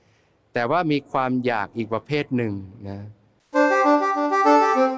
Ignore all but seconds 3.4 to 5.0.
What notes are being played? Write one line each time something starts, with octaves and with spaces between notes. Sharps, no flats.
D4 C5
G4
D4
G4
D4
G4
D4 A4
G4
C4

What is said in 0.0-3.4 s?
แต่ว่ามีความอยากอีกประเภทหนึ่งนะ